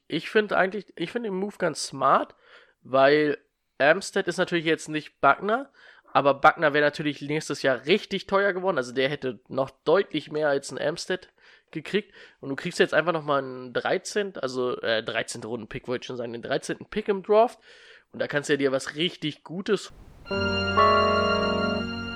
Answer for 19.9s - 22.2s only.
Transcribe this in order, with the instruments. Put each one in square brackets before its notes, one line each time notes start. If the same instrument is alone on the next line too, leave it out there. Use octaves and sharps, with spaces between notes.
[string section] F#2 A#3 F6 [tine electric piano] G3
[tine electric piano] G#3 D5 E5 [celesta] C#6